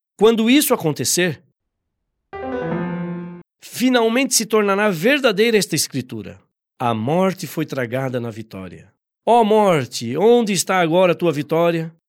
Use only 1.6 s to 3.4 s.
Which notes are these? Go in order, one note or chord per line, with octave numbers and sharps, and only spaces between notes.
G4
C4
B3
E3
F3